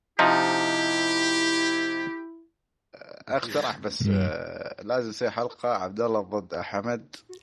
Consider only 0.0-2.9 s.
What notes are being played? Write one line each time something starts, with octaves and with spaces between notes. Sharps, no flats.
C3 F3 D#4 E4 G4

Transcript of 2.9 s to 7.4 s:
أقترح بس آه، لازم نسوي حلقة عبد الله ضد حمد